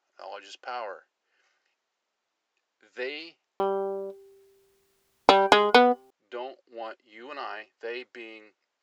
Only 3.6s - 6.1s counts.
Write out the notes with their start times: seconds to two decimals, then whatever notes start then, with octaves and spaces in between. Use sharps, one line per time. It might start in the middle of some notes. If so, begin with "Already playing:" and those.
Already playing: G3
5.29 G3
5.52 G#3
5.74 B3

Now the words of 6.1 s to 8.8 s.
don't want you and I, they being